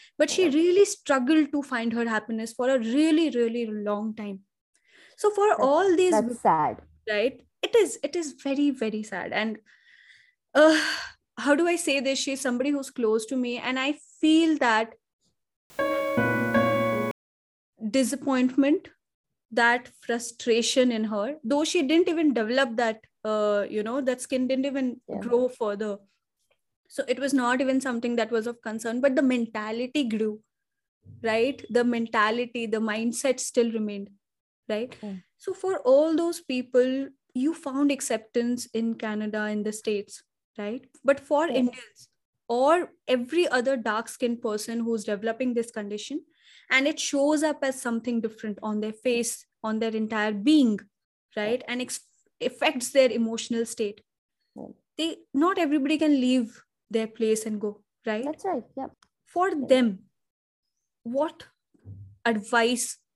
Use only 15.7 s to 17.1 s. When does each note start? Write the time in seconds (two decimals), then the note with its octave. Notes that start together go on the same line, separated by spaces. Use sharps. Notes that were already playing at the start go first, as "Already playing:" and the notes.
15.79 D#4 C#5
16.17 A#2 B4
16.54 A#2 C#5
16.93 G#3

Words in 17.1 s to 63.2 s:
disappointment that frustration in her though she didn't even develop that uh, you know that skin didn't even yeah. grow further. So it was not even something that was of concern but the mentality grew right? The mentality the mindset still remained right? Yeah. so for all those people you found acceptance in canada in the states right? But for yeah. indians or every other dark skinned person who's developing this condition and it shows up as something different on their face on their entire being right? And ex- affects their emotional state. They not everybody can leave their place and go right? That's right. Yeah for yeah. them what advice